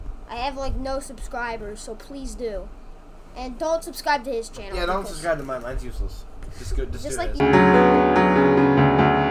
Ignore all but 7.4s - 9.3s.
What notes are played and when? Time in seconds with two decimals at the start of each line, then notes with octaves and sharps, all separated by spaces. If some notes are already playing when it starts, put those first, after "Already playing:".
Already playing: D2 C#3
7.53 F#3
7.74 B3
7.94 B3
8.16 F#3
8.35 C#3
8.57 C#3
8.77 D2
8.99 D2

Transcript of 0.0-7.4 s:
I have like no subscribers, so please do. And don't subscribe to his channel. yeah, don't subscribe to mine. Mine's useless. Just go. Just, Just like this.